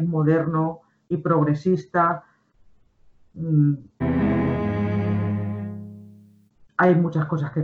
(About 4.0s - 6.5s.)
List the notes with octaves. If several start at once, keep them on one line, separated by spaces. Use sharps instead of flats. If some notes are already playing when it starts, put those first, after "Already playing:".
Already playing: E2 C3 E3
G#3
G#2 F3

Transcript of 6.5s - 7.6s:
hay muchas cosas que